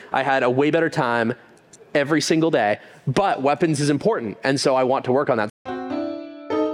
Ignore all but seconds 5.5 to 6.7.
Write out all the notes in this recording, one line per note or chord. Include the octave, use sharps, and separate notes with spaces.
C4 F#4
D4 E4
D#4 A4